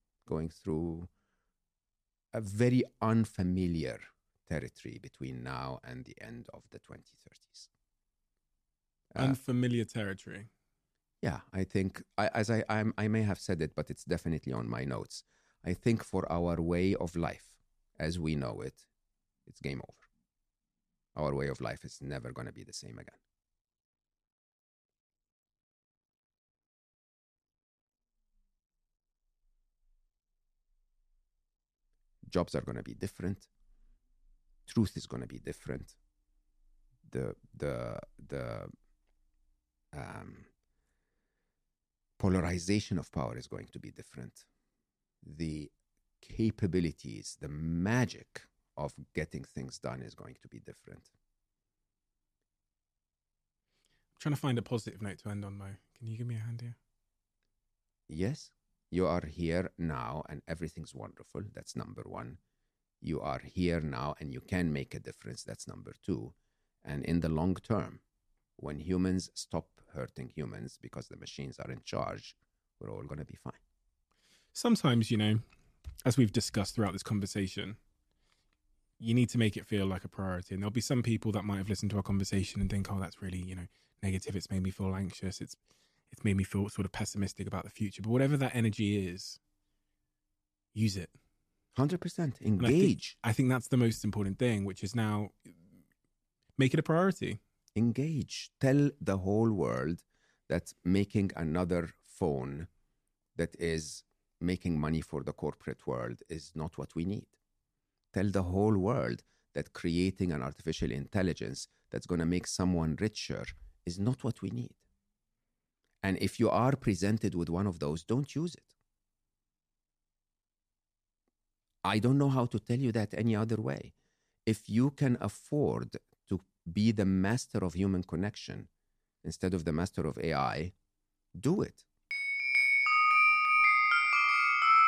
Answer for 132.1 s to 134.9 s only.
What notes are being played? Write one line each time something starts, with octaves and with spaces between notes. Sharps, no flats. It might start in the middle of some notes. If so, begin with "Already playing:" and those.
C#7
D7
C#7
D#6
D7
D7
C7
F6
D6
C#7
E6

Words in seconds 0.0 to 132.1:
going through a very unfamiliar territory between now and the end of the 2030s. Uh, unfamiliar territory. Yeah, I think I, as I I'm, I may have said it, but it's definitely on my notes. I think for our way of life, as we know it, it's game over. Our way of life is never going to be the same again. Jobs are going to be different. Truth is going to be different. The the the um, polarization of power is going to be different. The capabilities, the magic of getting things done is going to be different. I'm trying to find a positive note to end on, Mo. Can you give me a hand here? Yes, you are here now and everything's wonderful. That's number one. You are here now and you can make a difference. That's number two. And in the long term, when humans stop hurting humans because the machines are in charge, we're all going to be fine. Sometimes, you know, as we've discussed throughout this conversation, you need to make it feel like a priority. And there'll be some people that might have listened to our conversation and think, oh, that's really, you know, negative. It's made me feel anxious. It's it's made me feel sort of pessimistic about the future. But whatever that energy is, use it. 100% engage. I think, I think that's the most important thing, which is now make it a priority engage. Tell the whole world that making another phone that is making money for the corporate world is not what we need. Tell the whole world that creating an artificial intelligence that's going to make someone richer is not what we need. And if you are presented with one of those, don't use it. I don't know how to tell you that any other way. If you can afford to be the master of human connection instead of the master of AI, do it.